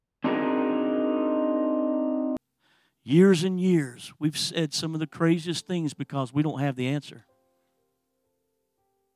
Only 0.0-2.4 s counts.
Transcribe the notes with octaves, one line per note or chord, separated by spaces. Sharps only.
C4 D4 D#4 F#4 G#4 A#4